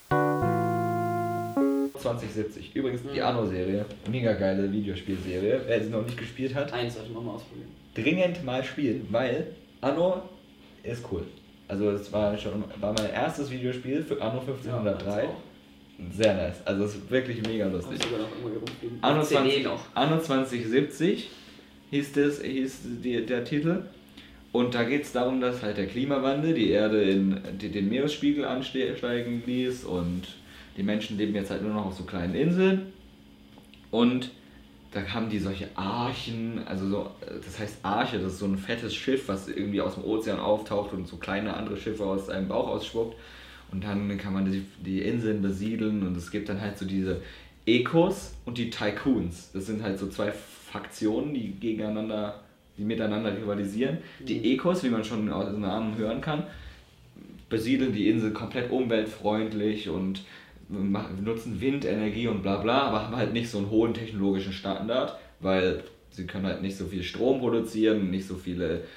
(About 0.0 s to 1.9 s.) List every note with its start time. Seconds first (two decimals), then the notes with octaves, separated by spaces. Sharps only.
0.11 D3 D4 F#4 B4
0.42 A2 E3 F4
1.57 C#4 G#4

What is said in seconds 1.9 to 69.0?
2070. Übrigens die Mhm. Anno-Serie, mega geile Videospielserie. Wer sie noch nicht gespielt hat, Eins sollte man mal ausprobieren. dringend mal spielen, weil Anno ist cool. Also es war schon war mein erstes Videospiel für Anno 1503. Sehr nice. Also es ist wirklich mega Ich lustig. sogar noch irgendwo hier rumfliegen. Anno, CD 20, noch. Anno 2070 hieß, das, hieß die, der Titel. Und da geht es darum, dass halt der Klimawandel die Erde in die, den Meeresspiegel ansteigen ließ und die Menschen leben jetzt halt nur noch auf so kleinen Inseln. Und da haben die solche Archen, also so, das heißt Arche, das ist so ein fettes Schiff, was irgendwie aus dem Ozean auftaucht und so kleine andere Schiffe aus seinem Bauch ausspuckt. Und dann kann man die, die Inseln besiedeln und es gibt dann halt so diese Ecos und die Tycoons. Das sind halt so zwei Faktionen, die gegeneinander, die miteinander rivalisieren. Die Ecos, wie man schon aus dem Namen hören kann, besiedeln die Insel komplett umweltfreundlich und nutzen Windenergie und bla bla, aber haben halt nicht so einen hohen technologischen Standard, weil sie können halt nicht so viel Strom produzieren, nicht so viele